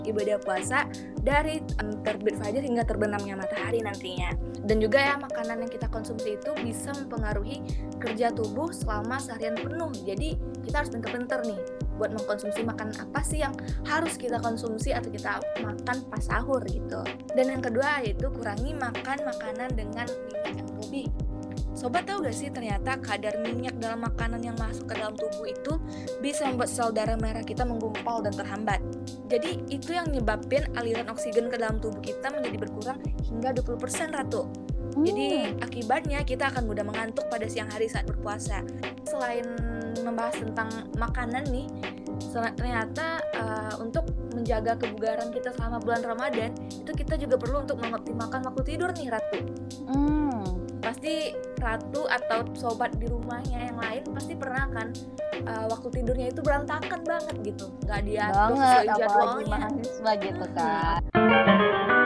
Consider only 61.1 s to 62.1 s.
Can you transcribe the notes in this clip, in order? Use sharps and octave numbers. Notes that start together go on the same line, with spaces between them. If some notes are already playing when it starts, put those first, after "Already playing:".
A3 F4
A#4 C#5 G5
G3 D5 D#5 C6 C#6
G#4
G4
B3 D#4 D6 F#6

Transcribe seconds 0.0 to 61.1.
ibadah puasa dari terbit fajar hingga terbenamnya matahari nantinya. Dan juga ya makanan yang kita konsumsi itu bisa mempengaruhi kerja tubuh selama seharian penuh. Jadi kita harus pinter-pinter nih buat mengkonsumsi makanan apa sih yang harus kita konsumsi atau kita makan pas sahur gitu. Dan yang kedua yaitu kurangi makan makanan dengan minyak yang berlebih. Sobat tahu gak sih ternyata kadar minyak dalam makanan yang masuk ke dalam tubuh itu bisa membuat sel darah merah kita menggumpal dan terhambat. Jadi itu yang nyebabin aliran oksigen ke dalam tubuh kita menjadi berkurang hingga 20% Ratu. Jadi akibatnya kita akan mudah mengantuk pada siang hari saat berpuasa. Selain membahas tentang makanan nih, ternyata uh, untuk menjaga kebugaran kita selama bulan Ramadan, itu kita juga perlu untuk mengoptimalkan waktu tidur nih Ratu. Hmm. Pasti Ratu atau sobat di rumahnya yang lain pasti pernah kan uh, waktu tidurnya itu berantakan banget gitu, nggak diatur banget sesuai jadwalnya. mahasiswa gitu kan.